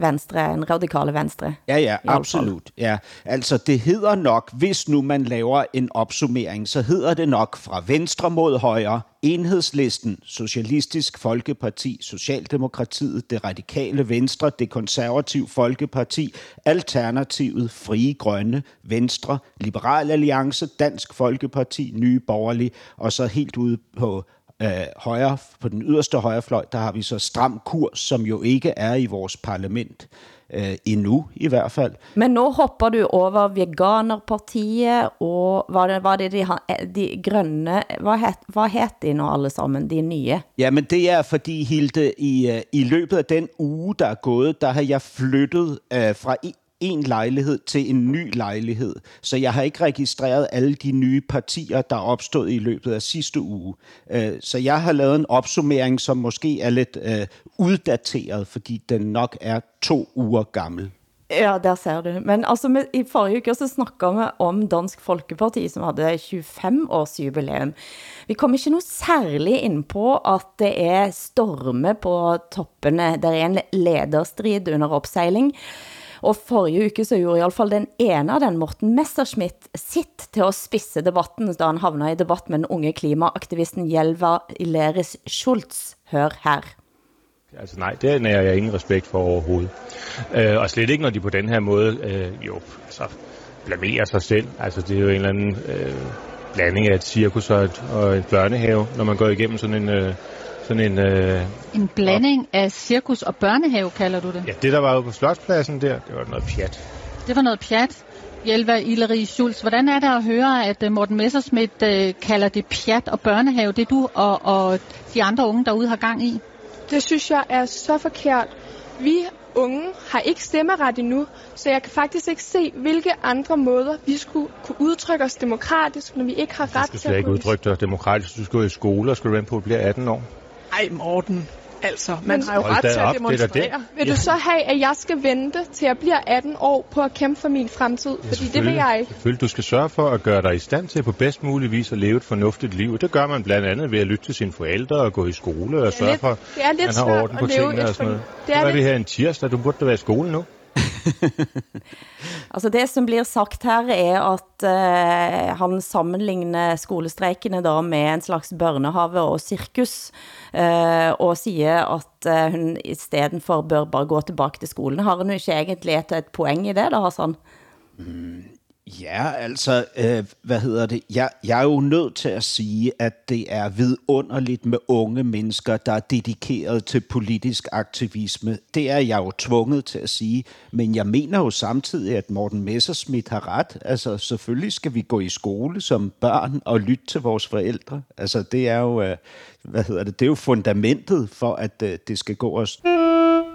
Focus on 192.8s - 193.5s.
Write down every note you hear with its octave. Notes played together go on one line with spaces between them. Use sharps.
F4
E4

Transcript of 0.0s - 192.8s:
Venstre, en radikale Venstre. Ja, ja, absolut. Ja. Altså, det hedder nok, hvis nu man laver en opsummering, så hedder det nok fra venstre mod højre, Enhedslisten, Socialistisk Folkeparti, Socialdemokratiet, Det Radikale Venstre, Det Konservativ Folkeparti, Alternativet, Frie Grønne, Venstre, Liberal Alliance, Dansk Folkeparti, Nye Borgerlige, og så helt ude på øh, højre, på den yderste højrefløj, der har vi så stram kurs, som jo ikke er i vores parlament øh, endnu i hvert fald. Men nu hopper du over Veganerpartiet, og var det, var det de, de grønne, hvad het, hvad het de nu alle sammen, de nye? Ja, men det er fordi, Hilde, i, øh, i løbet af den uge, der er gået, der har jeg flyttet øh, fra en lejlighed til en ny lejlighed. Så jeg har ikke registreret alle de nye partier, der er opstået i løbet af sidste uge. Øh, så jeg har lavet en opsummering, som måske er lidt øh, uddateret, fordi den nok er to uger gammel. Ja, der ser du. Men altså, med, i forrige uke så snakkede vi om Dansk Folkeparti, som havde 25 års jubilæum. Vi kom ikke noget særligt ind på, at det er storme på toppene. Der er en lederstrid under opsejling. Og forrige uke så gjorde i hvert fall den ene av den, Morten Messerschmidt, sitt til at spisse debatten, da han havna i debatt med den unge klimaaktivisten Jelva Ileris Schultz. Hør her. Altså nej, det nærer jeg ingen respekt for overhovedet. Øh, og slet ikke, når de på den her måde øh, jo, altså, blamerer sig selv. Altså det er jo en eller anden øh, blanding af et cirkus og et, og et børnehave, når man går igennem sådan en... Øh, sådan en... Øh, en blanding op. af cirkus og børnehave, kalder du det? Ja, det der var ude på Slotspladsen der, det var noget pjat. Det var noget pjat. Hjelva Ileri Schulz, hvordan er det at høre, at øh, Morten Messersmith øh, kalder det pjat og børnehave, det du og, og de andre unge derude har gang i? Det synes jeg er så forkert. Vi unge har ikke stemmeret endnu, så jeg kan faktisk ikke se, hvilke andre måder vi skulle kunne udtrykke os demokratisk, når vi ikke har ret til at... Du skal ikke udtrykke dig demokratisk. Du skal gå i skole, og skal du vente på at blive 18 år. Ej, Morten. Altså, man har jo ret til at op, det er demonstrere. Vil du så have, at jeg skal vente til jeg bliver 18 år på at kæmpe for min fremtid? Fordi det vil jeg ikke. Selvfølgelig. Du skal sørge for at gøre dig i stand til på bedst mulig vis at leve et fornuftigt liv. Det gør man blandt andet ved at lytte til sine forældre og gå i skole og sørge lidt- for, det er lidt at man har orden på tingene og sådan noget. det Det er er, er vi lidt- her en tirsdag. Du burde da være i skole nu. Altså det som blir sagt her er at eh, han sammenligner skolestreikene da med en slags børnehave og cirkus, eh, og siger at eh, hun i stedet for bør bare gå tilbage til skolen. Har hun ikke egentlig et, et poeng i det da, Hassan? Mm, Ja, altså, øh, hvad hedder det? Jeg, jeg er jo nødt til at sige, at det er vidunderligt med unge mennesker, der er dedikeret til politisk aktivisme. Det er jeg jo tvunget til at sige, men jeg mener jo samtidig, at Morten Messerschmidt har ret. Altså, selvfølgelig skal vi gå i skole som børn og lytte til vores forældre. Altså, det er jo, øh, hvad hedder det? Det er jo fundamentet for, at øh, det skal gå os